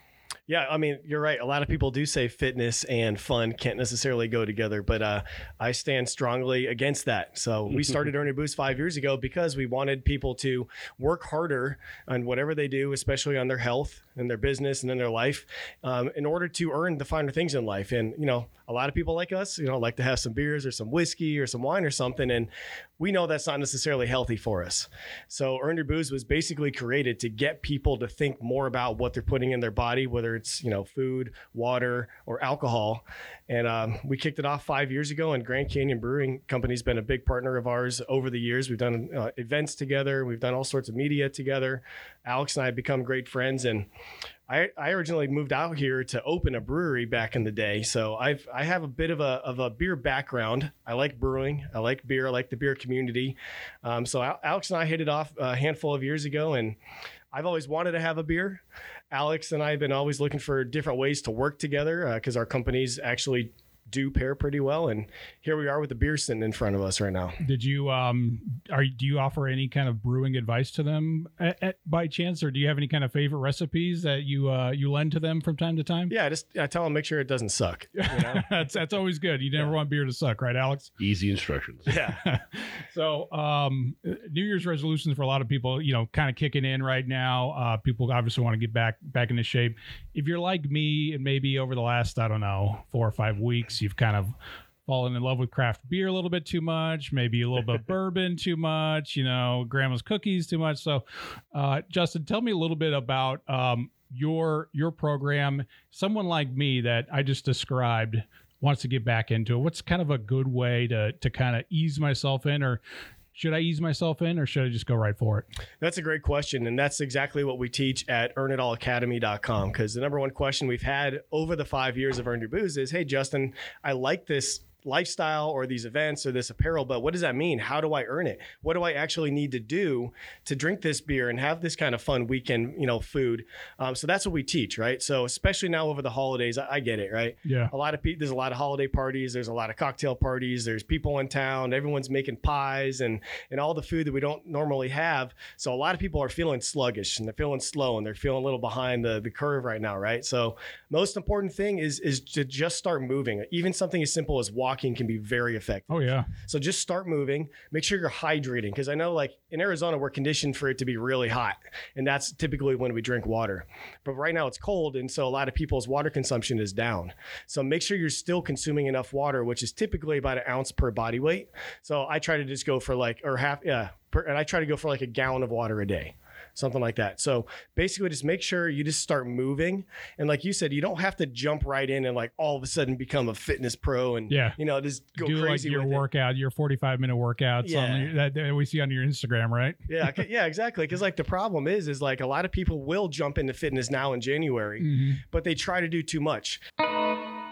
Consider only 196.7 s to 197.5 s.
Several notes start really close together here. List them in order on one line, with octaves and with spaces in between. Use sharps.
D#4 B4 A3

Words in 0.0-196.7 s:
Yeah, I mean, you're right. A lot of people do say fitness and fun can't necessarily go together, but uh, I stand strongly against that. So we started Earn Your Booze five years ago because we wanted people to work harder on whatever they do, especially on their health and their business and in their life, um, in order to earn the finer things in life. And you know, a lot of people like us, you know, like to have some beers or some whiskey or some wine or something, and we know that's not necessarily healthy for us. So Earn Your Booze was basically created to get people to think more about what they're putting in their body, whether it's you know food, water, or alcohol. And um, we kicked it off five years ago, and Grand Canyon Brewing Company's been a big partner of ours over the years. We've done uh, events together, we've done all sorts of media together. Alex and I have become great friends, and I, I originally moved out here to open a brewery back in the day, so I've I have a bit of a of a beer background. I like brewing, I like beer, I like the beer community. Um, so Alex and I hit it off a handful of years ago, and I've always wanted to have a beer. Alex and I have been always looking for different ways to work together because uh, our companies actually do pair pretty well. And here we are with the beer sitting in front of us right now. Did you um are do you offer any kind of brewing advice to them at, at, by chance, or do you have any kind of favorite recipes that you uh you lend to them from time to time? Yeah, just I tell them make sure it doesn't suck. You know? that's that's always good. You never yeah. want beer to suck, right, Alex? Easy instructions. Yeah. so um New Year's resolutions for a lot of people, you know, kind of kicking in right now. Uh people obviously want to get back back into shape. If you're like me and maybe over the last, I don't know, four or five weeks You've kind of fallen in love with craft beer a little bit too much, maybe a little bit of bourbon too much, you know, grandma's cookies too much. So, uh, Justin, tell me a little bit about um, your your program. Someone like me that I just described wants to get back into it. What's kind of a good way to to kind of ease myself in, or should I ease myself in or should I just go right for it? That's a great question. And that's exactly what we teach at earnitallacademy.com. Because the number one question we've had over the five years of Earn Your Booze is Hey, Justin, I like this lifestyle or these events or this apparel, but what does that mean? How do I earn it? What do I actually need to do to drink this beer and have this kind of fun weekend, you know, food? Um, so that's what we teach, right? So especially now over the holidays, I, I get it, right? Yeah. A lot of people, there's a lot of holiday parties, there's a lot of cocktail parties, there's people in town, everyone's making pies and and all the food that we don't normally have. So a lot of people are feeling sluggish and they're feeling slow and they're feeling a little behind the, the curve right now, right? So most important thing is is to just start moving. Even something as simple as walking can be very effective. Oh yeah. So just start moving. Make sure you're hydrating because I know like in Arizona we're conditioned for it to be really hot, and that's typically when we drink water. But right now it's cold, and so a lot of people's water consumption is down. So make sure you're still consuming enough water, which is typically about an ounce per body weight. So I try to just go for like or half yeah, per, and I try to go for like a gallon of water a day something like that. So basically, just make sure you just start moving. And like you said, you don't have to jump right in and like all of a sudden become a fitness pro and Yeah. you know just go Do like crazy your with it. workout, your 45 minute workouts Yeah. on your, that, that we see on your Instagram, right? yeah, yeah, exactly. Because like the problem is, is like a lot of people will jump into fitness now in January, Mm-hmm. but they try to do too much.